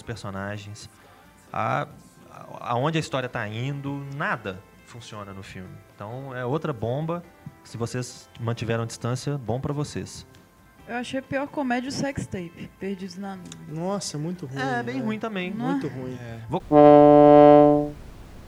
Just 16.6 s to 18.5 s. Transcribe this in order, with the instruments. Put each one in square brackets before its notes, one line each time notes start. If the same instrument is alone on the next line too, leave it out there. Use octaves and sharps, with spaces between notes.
[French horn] D3